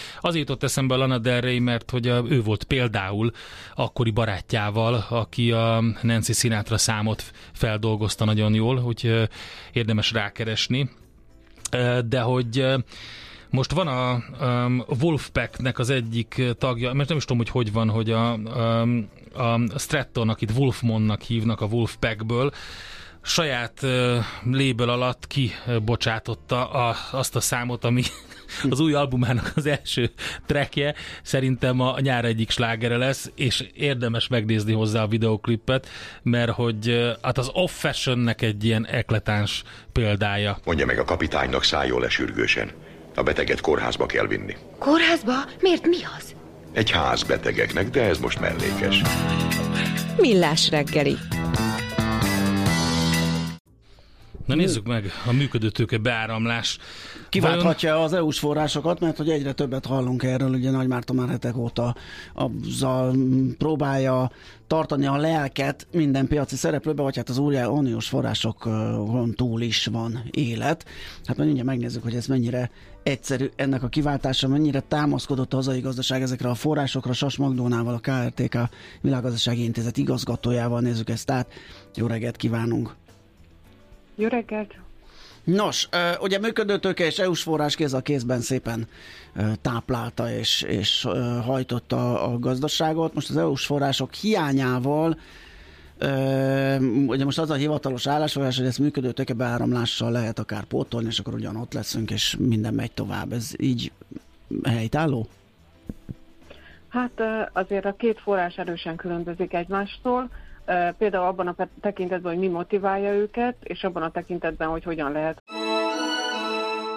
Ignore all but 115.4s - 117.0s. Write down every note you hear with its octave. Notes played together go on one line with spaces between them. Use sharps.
A3 E4 A4 E6
B3 D#4 A4 F#6
A3 E4 A4 E6